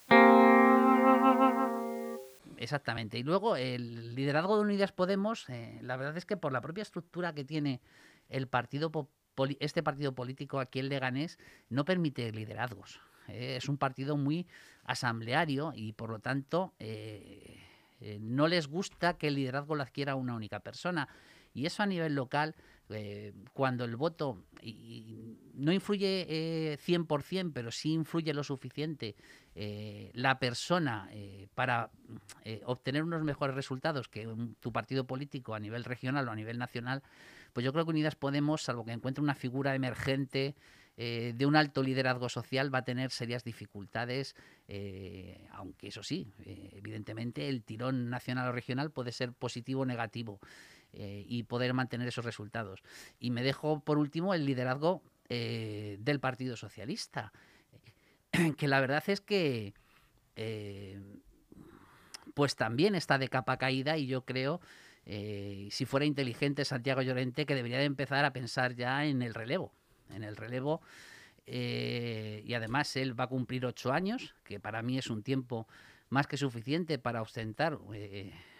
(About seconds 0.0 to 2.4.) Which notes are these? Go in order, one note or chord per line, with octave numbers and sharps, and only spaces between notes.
A#3 C4 G4 C5 G#5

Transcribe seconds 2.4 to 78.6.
Exactamente. Y luego el liderazgo de Unidas Podemos, eh, la verdad es que por la propia estructura que tiene el partido este partido político aquí en Leganés no permite liderazgos. Eh, es un partido muy asambleario y por lo tanto eh, eh, no les gusta que el liderazgo lo adquiera una única persona. Y eso a nivel local, eh, cuando el voto no influye eh, 100%, pero sí influye lo suficiente eh, la persona eh, para eh, obtener unos mejores resultados que tu partido político a nivel regional o a nivel nacional, pues yo creo que Unidas Podemos, salvo que encuentre una figura emergente eh, de un alto liderazgo social, va a tener serias dificultades, eh, aunque eso sí, eh, evidentemente el tirón nacional o regional puede ser positivo o negativo y poder mantener esos resultados. Y me dejo por último el liderazgo del Partido Socialista, que la verdad es que pues también está de capa caída y yo creo, si fuera inteligente Santiago Llorente, que debería de empezar a pensar ya en el relevo en el relevo. Eh, y además él va a cumplir ocho años, que para mí es un tiempo más que suficiente para ostentar eh,